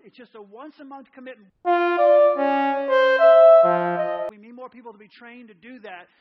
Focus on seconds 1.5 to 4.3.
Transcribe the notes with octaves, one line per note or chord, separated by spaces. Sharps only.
F4
D5
C#4
C5
E5
F3
D#5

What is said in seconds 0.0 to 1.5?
It's just a once a month commitment.